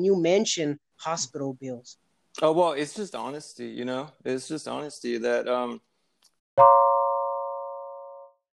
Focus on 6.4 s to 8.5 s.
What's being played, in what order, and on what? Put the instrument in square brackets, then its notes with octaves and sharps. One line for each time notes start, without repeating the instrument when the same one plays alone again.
[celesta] C#5 F5 A#5 C6 D6